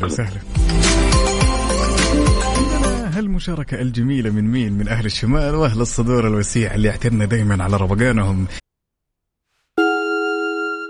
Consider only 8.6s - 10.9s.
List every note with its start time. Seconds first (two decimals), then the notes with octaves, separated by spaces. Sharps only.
9.78 E4 G#4 F#5 F6